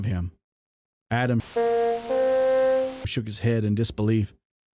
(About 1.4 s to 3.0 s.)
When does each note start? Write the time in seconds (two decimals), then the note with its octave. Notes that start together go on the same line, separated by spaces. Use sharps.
1.56 A#3
2.10 C4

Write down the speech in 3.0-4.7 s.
shook his head in disbelief.